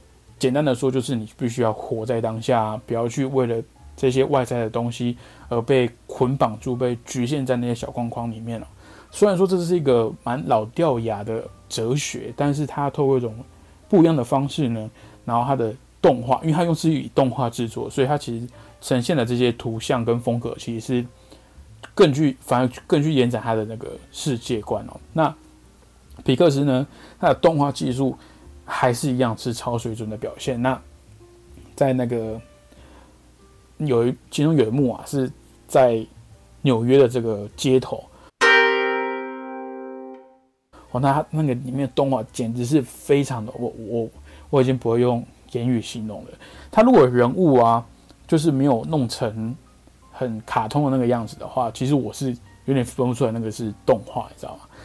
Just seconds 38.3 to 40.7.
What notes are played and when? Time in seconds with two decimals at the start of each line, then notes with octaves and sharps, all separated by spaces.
38.41 C4 G4 A#4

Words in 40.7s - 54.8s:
那那个里面的动画简直是非常的，我我我已经不会用言语形容了。他如果人物啊，就是没有弄成很卡通的那个样子的话，其实我是有点分不出来那个是动画，你知道吗？